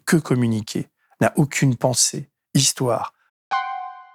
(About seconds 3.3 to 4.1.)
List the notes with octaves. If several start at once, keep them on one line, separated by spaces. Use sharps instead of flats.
F#5 G5 C6